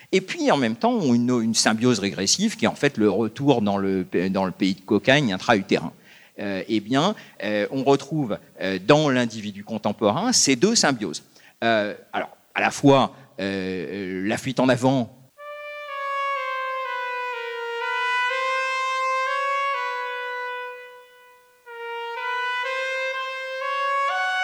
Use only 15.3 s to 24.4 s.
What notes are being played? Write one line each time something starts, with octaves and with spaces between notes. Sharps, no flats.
D5
C#5
C5
B4
A#4
B4
C5
C#5
B4
A#4
B4
C5
C5
C#5
F#5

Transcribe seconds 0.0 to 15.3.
Et puis en même temps, une, une symbiose régressive qui est en fait le retour dans le, dans le pays de cocaïne intra-utérin. Euh, eh bien, euh, on retrouve euh, dans l'individu contemporain ces deux symbioses. alors, à la fois la fuite en avant